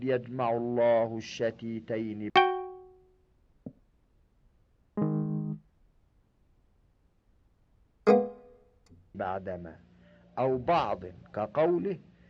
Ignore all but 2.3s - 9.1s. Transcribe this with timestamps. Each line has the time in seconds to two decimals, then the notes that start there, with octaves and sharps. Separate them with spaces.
2.36 F#4 G5
4.97 D#3 G#3
8.07 G#3 A#3 B3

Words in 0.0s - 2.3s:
يجمع الله الشتيتين